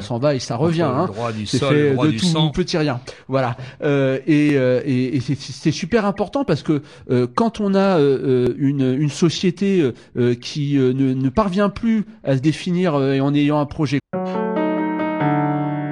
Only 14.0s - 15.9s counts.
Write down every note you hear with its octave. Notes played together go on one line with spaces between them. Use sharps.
F#3
A3
D#4
D#4
D#4
D3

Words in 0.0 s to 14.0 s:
s'en va et ça revient. Hein. droit du C'est sol, fait le droit de du tout sang. petit rien. Voilà. Euh, et et, et c'est- c'est super important parce que euh, quand on a une, une société qui euh, ne, ne parvient plus à se définir euh, et en ayant un projet